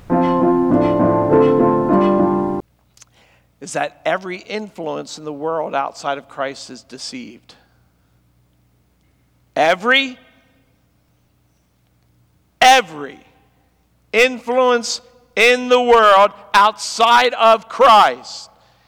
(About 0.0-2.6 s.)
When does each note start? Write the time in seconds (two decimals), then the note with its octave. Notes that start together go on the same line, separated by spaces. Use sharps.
0.10 F3 C4 F4
0.40 F3 C4 F4
0.70 A2 F3 D4 F4
0.99 A2 F3 D4 F4
1.29 D3 A3 C4 F4 A4
1.59 D3 A3 C4 F4 A4
1.89 G3 D4 F4
2.19 G3 D4 F4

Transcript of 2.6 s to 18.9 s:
is that every influence in the world outside of Christ is deceived. Every, every influence in the world outside of Christ